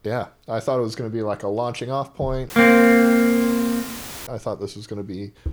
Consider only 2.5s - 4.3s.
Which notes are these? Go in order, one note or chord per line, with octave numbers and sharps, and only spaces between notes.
A#3 C4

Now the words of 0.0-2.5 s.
yeah, I thought it was going to be like a launching off point.